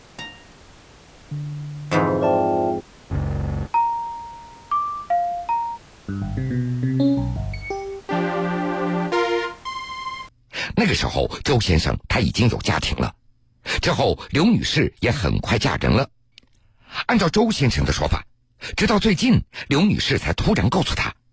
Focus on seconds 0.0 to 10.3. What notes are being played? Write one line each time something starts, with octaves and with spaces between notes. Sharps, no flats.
A#5
D3
F2 G#2 E3
F4 C5 D5 E5 G5 A5
F#1 C#2
A#5
D6
F5
A#5
G2
G#1
C3
B2
C3
C#4
B1
G1
C#7
G4
F3 D4 G4
F4 A#4 C6
C6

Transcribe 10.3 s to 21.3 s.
那个时候，周先生他已经有家庭了。之后，刘女士也很快嫁人了。按照周先生的说法，直到最近，刘女士才突然告诉他，